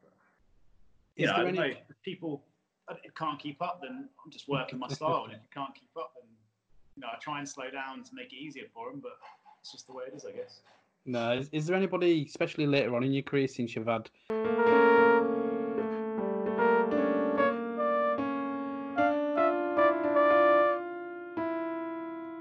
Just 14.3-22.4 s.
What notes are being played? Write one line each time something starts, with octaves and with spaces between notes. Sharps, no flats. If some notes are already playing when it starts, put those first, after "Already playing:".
Already playing: A3
A#3
A#4
A#3
C#4
A#3
A3
G3
A3
A#3 A#4
D4
C#4
A#3 C#5
D5
C#4
D4 F5
F4 E5
E4 D5
D4
D5
F4
E4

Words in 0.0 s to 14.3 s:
But you know, any... know, if people can't keep up, then I'm just working my style. and if you can't keep up, then you know I try and slow down to make it easier for them. But it's just the way it is, I guess. No, is, is there anybody, especially later on in your career, since you've had